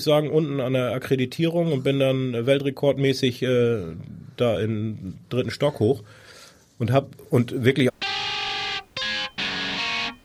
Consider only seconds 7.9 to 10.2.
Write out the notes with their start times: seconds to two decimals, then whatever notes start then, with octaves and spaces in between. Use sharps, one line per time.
8.03 G4 G#4
8.97 C5 G#5
9.39 F#2 G#3
9.77 A#3 C#4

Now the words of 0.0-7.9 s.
sagen, unten an der Akkreditierung und bin dann weltrekordmäßig äh, da in dritten Stock hoch und hab und wirklich